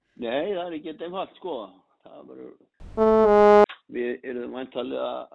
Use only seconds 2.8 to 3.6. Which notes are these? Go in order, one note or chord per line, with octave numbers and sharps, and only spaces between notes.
A3
G#3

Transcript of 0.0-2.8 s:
Nei, það er ekki einfalt sko. Verður,